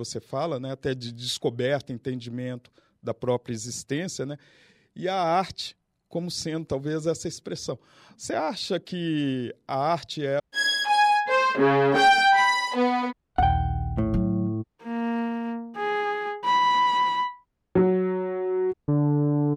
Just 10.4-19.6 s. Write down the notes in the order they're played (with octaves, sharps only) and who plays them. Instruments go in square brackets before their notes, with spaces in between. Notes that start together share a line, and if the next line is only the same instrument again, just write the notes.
[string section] G#6
G#5
C5
C#3
G5
B5
B3
[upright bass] A#1 D#2 [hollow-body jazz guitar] F#5 G5
[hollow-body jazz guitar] A2
[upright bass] D3 F#3
[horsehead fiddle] A#3
G#4
B5
[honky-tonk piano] F#3
[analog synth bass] D3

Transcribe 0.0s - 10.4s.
você fala, né, até de descoberta, entendimento da própria existência, né? E a arte como sendo talvez essa expressão. Você acha que a arte é